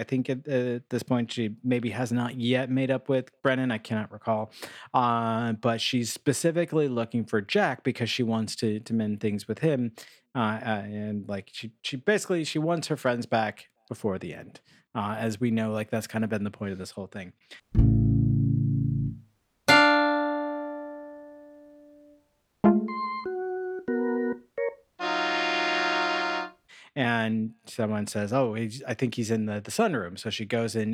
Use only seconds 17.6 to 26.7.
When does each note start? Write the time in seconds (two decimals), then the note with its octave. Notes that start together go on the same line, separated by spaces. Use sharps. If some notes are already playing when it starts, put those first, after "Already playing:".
17.75 A1 C#3
19.68 D4 F5
22.64 G#3 A3 F4
22.88 C6
23.26 F#4
23.88 B3 F#4 A#4
24.58 A#4 C#5
25.01 F#3 D#4 F4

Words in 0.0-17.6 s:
I think at, at this point she maybe has not yet made up with Brennan. I cannot recall. Uh, but she's specifically looking for Jack because she wants to to mend things with him. Uh, uh, and like she she basically she wants her friends back before the end. Uh, as we know, like that's kind of been the point of this whole thing.